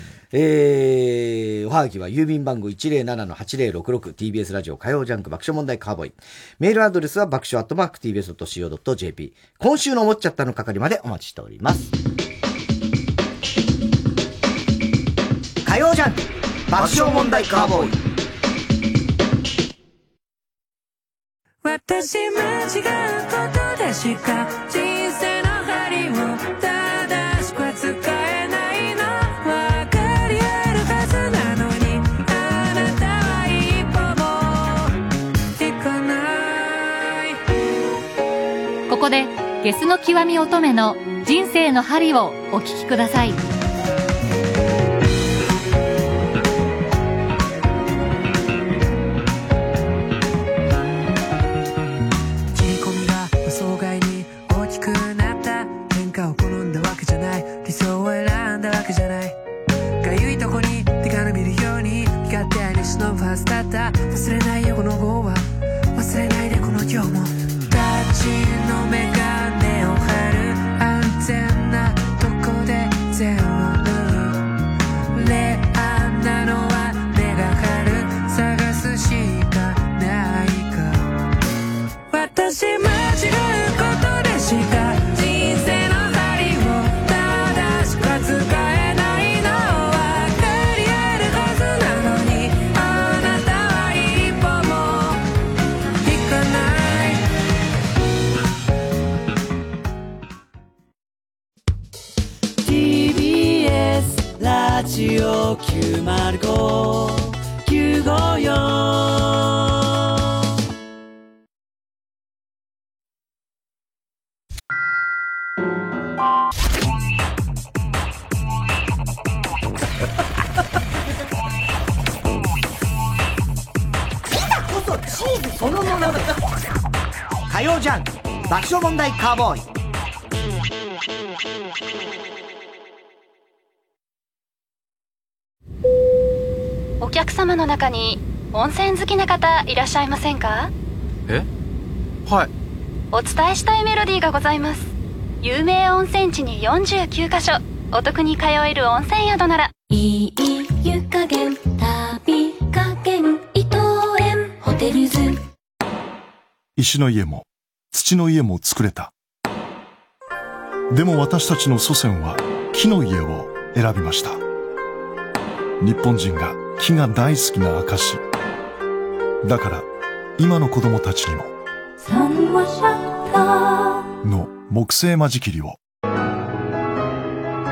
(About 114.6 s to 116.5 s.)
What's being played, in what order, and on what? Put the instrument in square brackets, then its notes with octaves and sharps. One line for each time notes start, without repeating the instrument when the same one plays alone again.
[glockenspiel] F6 G6 B6
[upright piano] G#2 F3 F#3
E2
[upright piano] G5 D6 [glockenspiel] A5 C6